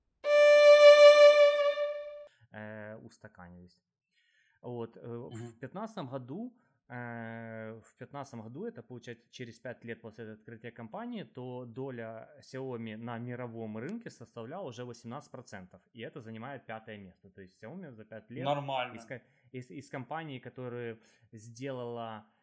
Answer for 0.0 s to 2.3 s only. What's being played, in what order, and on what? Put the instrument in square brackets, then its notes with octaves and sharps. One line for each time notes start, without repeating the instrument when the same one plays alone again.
[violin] D5